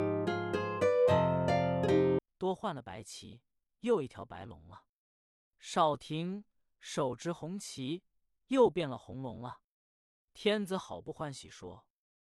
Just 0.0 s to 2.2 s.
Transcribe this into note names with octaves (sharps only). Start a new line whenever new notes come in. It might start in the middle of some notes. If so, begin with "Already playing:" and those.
Already playing: G#2 F3 D#4 G4
F4 G#4
G#4 C5
B4 D5
F2 C3 F3 C5 D#5
D5 F5
G#4
D#4 G4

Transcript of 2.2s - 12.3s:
多换了白旗，又一条白龙了。少廷手执红旗，又变了红龙了。天子好不欢喜，说